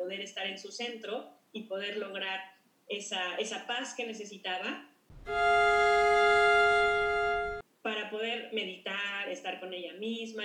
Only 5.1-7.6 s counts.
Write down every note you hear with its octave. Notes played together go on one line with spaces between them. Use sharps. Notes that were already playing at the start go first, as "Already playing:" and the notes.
G#4 F5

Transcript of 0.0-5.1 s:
poder estar en su centro y poder lograr esa, esa paz que necesitaba